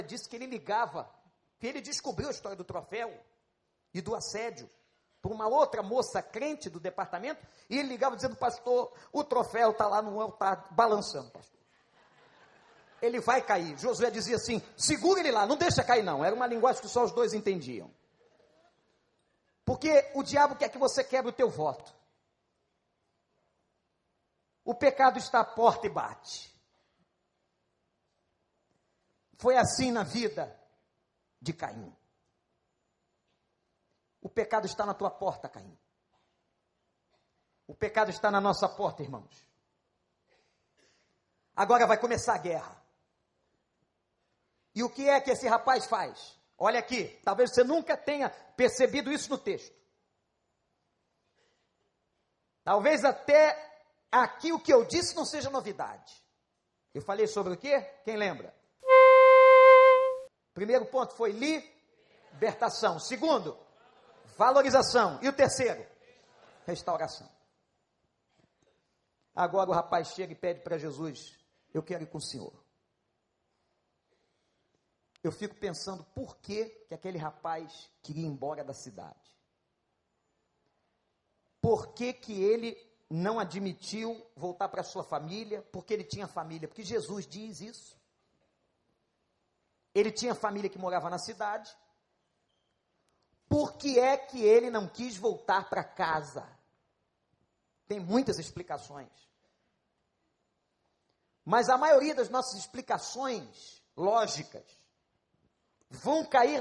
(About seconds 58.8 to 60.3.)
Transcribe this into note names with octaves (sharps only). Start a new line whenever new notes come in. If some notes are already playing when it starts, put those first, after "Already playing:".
C5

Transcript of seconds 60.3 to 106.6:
Primeiro ponto foi libertação. Segundo, valorização. E o terceiro? Restauração. Agora o rapaz chega e pede para Jesus: Eu quero ir com o senhor. Eu fico pensando por que, que aquele rapaz queria ir embora da cidade. Por que, que ele não admitiu voltar para sua família? Porque ele tinha família. Porque Jesus diz isso. Ele tinha família que morava na cidade. Por que é que ele não quis voltar para casa? Tem muitas explicações. Mas a maioria das nossas explicações lógicas vão cair